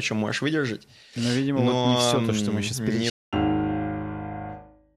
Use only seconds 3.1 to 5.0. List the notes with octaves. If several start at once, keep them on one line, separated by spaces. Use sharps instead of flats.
G#1 D#2 D#3 G#3 E6 F7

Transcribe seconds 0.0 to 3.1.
чего можешь выдержать. Но, видимо, но вот не все то, что мы сейчас перечислили.